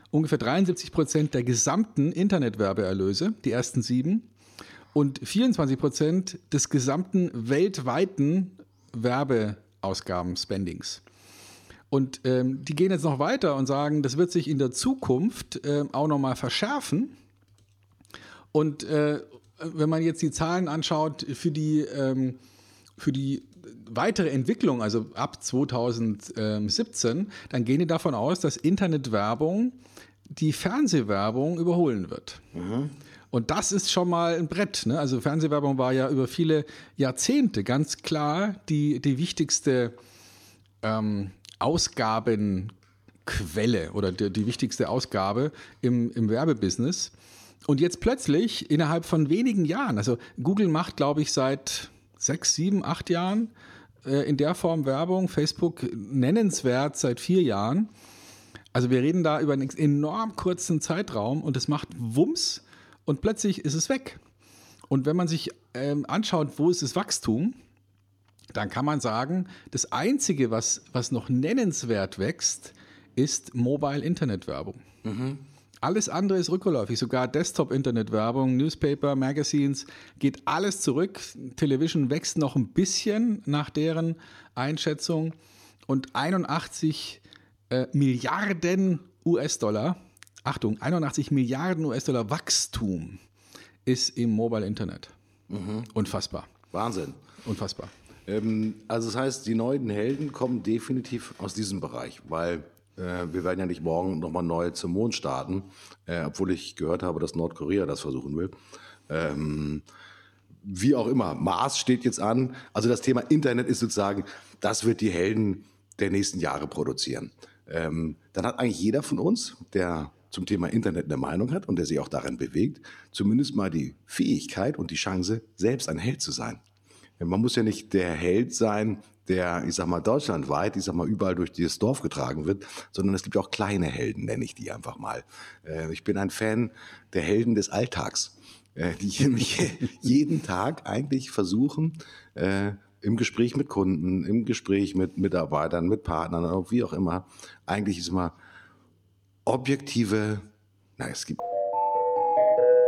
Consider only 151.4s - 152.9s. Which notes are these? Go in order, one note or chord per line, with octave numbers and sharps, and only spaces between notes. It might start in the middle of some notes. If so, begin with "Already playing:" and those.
Already playing: B4 F5
D5
A5
B4
G#5
D#5
B4